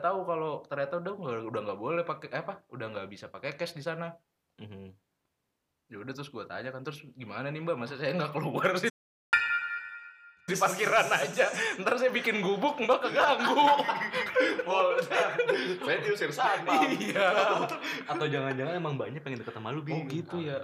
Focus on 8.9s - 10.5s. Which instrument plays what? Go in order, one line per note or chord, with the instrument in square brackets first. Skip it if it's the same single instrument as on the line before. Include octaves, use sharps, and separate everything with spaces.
[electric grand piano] F6 F#6 A6 A#6 D7 D#7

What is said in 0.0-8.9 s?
tahu kalau ternyata udah nggak udah nggak boleh pakai eh, apa udah nggak bisa pakai cash di sana. Mhm. Ya udah terus gue tanya kan terus gimana nih mbak? Masa saya nggak keluar sih